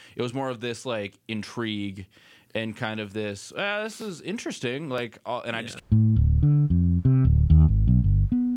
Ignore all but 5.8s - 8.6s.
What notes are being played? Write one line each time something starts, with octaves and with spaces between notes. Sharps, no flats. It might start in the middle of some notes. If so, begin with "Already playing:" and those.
A2
D1
D3
F2
C3
D1
D#2
G#1
B1
G1
B3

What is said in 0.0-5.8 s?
It was more of this like intrigue and kind of this, ah, this is interesting, like, uh, and I just Yeah.